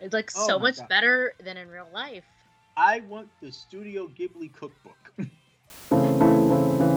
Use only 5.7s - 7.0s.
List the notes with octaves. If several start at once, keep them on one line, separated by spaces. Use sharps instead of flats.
C#3 E3 A3 C4 E4
C#3 E3 A3 C4 E4
C#3 E3 A3 C4 E4
C#3 E3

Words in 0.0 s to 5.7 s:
It's like oh so much God. better than in real life. I want the Studio Ghibli cookbook.